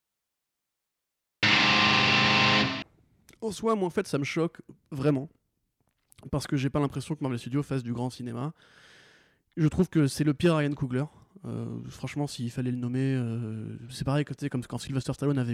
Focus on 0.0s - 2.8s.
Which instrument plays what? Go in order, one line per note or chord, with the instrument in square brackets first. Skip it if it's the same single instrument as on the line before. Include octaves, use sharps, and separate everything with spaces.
[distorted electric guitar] G#2 C3